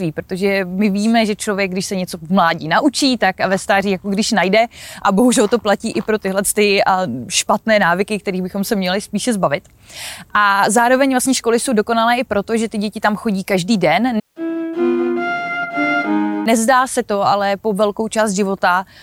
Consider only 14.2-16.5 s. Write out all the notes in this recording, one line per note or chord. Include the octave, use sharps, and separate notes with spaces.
E4
B3 F4
F5
D4 F5
G#3 D#4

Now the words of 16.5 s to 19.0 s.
Nezdá se to, ale po velkou část života